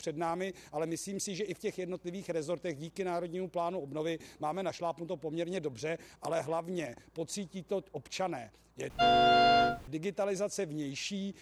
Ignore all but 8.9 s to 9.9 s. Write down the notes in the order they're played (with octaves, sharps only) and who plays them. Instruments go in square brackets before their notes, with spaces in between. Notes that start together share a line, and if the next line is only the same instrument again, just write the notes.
[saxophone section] D2 B2 F5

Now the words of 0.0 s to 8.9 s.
před námi, ale myslím si, že i v těch jednotlivých rezortech díky Národnímu plánu obnovy máme našlápnuto poměrně dobře, ale hlavně pocítí to občané. Je